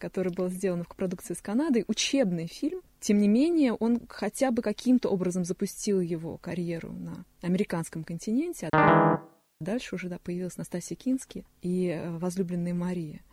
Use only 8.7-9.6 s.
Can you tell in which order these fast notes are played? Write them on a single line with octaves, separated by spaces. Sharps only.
D#3 D4 G#3 E3